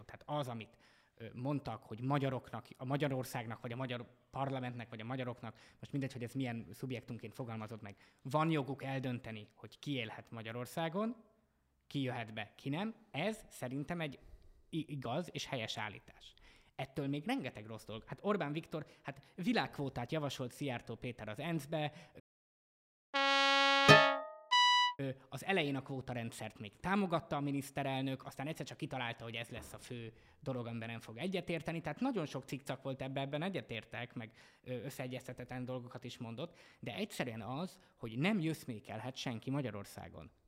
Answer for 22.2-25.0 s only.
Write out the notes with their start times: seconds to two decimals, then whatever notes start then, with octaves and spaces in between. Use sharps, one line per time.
23.15 C#4
23.89 D#5 E5 A5
24.52 B5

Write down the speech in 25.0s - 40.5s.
az elején a kvótarendszert még támogatta a miniszterelnök, aztán egyszer csak kitalálta, hogy ez lesz a fő dolog, amiben nem fog egyetérteni. Tehát nagyon sok cikcak volt ebben, ebben egyetértek, meg összeegyeztetetlen dolgokat is mondott, de egyszerűen az, hogy nem jösszmékelhet senki Magyarországon